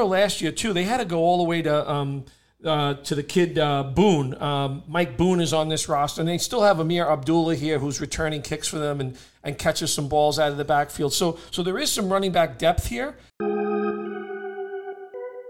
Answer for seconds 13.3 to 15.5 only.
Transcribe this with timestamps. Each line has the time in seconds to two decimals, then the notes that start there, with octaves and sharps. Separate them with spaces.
13.40 G#3 F4 G#4 G5 D#6
14.05 G4 F#5
15.14 B4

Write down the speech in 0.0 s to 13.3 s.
last year too, they had to go all the way to. Um, uh, to the kid uh, Boone. Um, Mike Boone is on this roster, and they still have Ameer Abdullah here, who's returning kicks for them and, and catches some balls out of the backfield. So so there is some running back depth here,